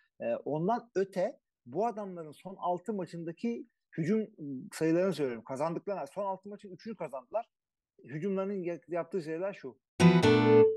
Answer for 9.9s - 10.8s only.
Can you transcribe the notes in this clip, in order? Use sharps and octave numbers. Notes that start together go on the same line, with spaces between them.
E3 F3 B3 F#4 B4
A#2 A3 B3 D4 A4